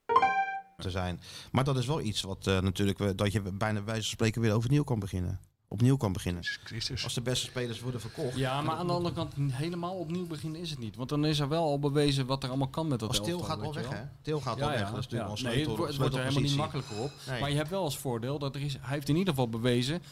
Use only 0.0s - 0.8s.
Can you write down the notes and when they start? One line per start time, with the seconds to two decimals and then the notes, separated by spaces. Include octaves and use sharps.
0.09 A#4
0.16 C6
0.22 G5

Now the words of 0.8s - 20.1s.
te zijn. Maar dat is wel iets wat eh, natuurlijk... we- dat je bijna bij wijze van spreken weer overnieuw kan beginnen. Opnieuw kan beginnen. Als de beste spelers worden verkocht. ja, maar aan de andere kant helemaal opnieuw beginnen is het niet. Want dan is er wel al bewezen wat er allemaal kan met dat Als Til gaat je weg, hè? Til gaat Ja, ja, weg. Dat is natuurlijk ja. wel een Nee, sleutel, het, wordt- het wordt er helemaal niet makkelijker op. Nee. Maar je hebt wel als voordeel dat er is, hij heeft in ieder geval bewezen